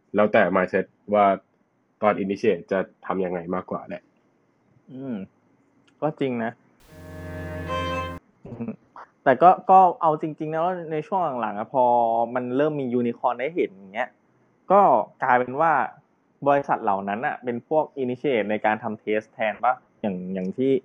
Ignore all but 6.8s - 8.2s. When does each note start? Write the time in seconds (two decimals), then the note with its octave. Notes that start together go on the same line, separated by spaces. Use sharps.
6.91 F2 D#3
7.68 C4 C5